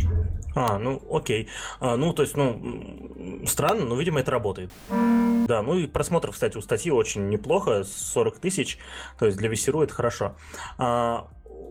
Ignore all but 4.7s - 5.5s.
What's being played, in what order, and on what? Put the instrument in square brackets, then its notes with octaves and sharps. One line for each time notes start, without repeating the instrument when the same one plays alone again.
[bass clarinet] G3 [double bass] A#3